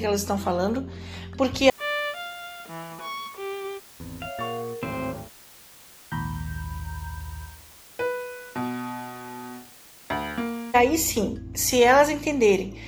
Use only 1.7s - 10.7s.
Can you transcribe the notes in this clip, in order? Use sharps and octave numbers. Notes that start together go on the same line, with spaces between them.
D5
F5
E3
C#6
G4
G#1 E2 C4
C#5 E5 F5
A#2 G#4 A#4 F#5 C#6 A6
D1 G#1 A2 C4 C5 C#5
A#1 D#2 G#2 A#5 B5 G6
B4
B2
D2
A#3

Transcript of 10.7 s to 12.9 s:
aí sim, se elas entenderem,